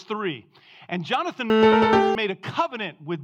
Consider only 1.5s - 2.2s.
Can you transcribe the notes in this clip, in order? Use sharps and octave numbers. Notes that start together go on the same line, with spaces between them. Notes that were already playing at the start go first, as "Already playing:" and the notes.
Already playing: A3
A4
A#4
A4
G4